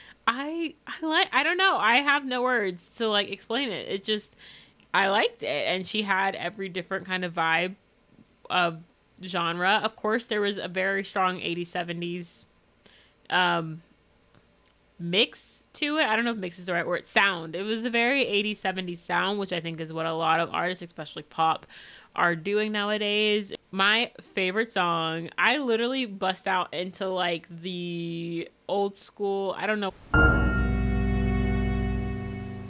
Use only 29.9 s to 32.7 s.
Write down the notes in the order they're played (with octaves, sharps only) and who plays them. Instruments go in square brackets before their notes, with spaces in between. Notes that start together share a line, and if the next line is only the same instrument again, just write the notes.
[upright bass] A#1 [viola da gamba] G2 B2 F#4 [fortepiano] F6